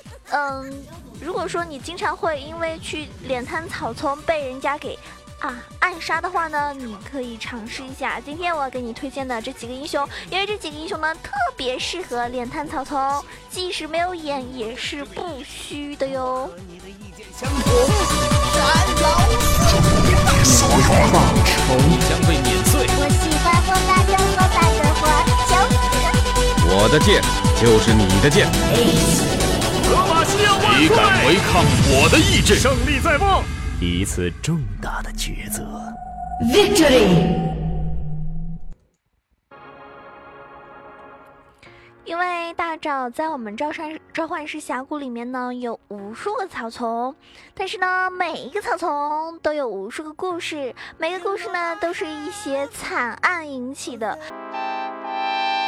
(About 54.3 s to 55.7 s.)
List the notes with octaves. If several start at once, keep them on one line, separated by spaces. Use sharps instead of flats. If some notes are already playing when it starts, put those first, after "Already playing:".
Already playing: G#3 C4 E4 G4
G5 A5
G5 A5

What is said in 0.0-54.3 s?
嗯，如果说你经常会因为去敛滩草丛被人家给。啊，暗杀的话呢，你可以尝试一下。今天我要给你推荐的这几个英雄，因为这几个英雄呢特别适合练探草丛，即使没有眼也是不虚的哟。所有报仇将被碾碎。我喜欢我大人和白的剑就是你的剑。你敢违抗我的意志？胜利在望。一次重大的抉择。Victory。因为大沼在我们召唤召唤师峡谷里面呢，有无数个草丛，但是呢，每一个草丛都有无数个故事，每个故事呢都是一些惨案引起的。